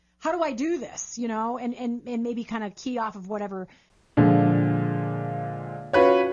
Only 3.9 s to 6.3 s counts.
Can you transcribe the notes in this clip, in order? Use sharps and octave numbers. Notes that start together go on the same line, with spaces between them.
A#2 D3 F3 G#3
C#4 F4 F#4 B4 C#5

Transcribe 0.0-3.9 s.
how do I do this? You know, and and and maybe kind of key off of whatever